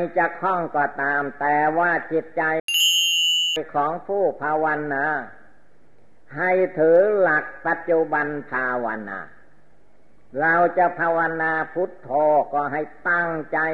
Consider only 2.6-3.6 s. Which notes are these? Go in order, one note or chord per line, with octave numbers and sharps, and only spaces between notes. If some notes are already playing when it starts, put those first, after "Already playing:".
F7
F#7
G7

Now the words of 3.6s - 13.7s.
ของผู้ภาวนาให้ถือหลักปัจจุบันภาวนาเราจะภาวนาพุทโธก็ให้ตั้งใจ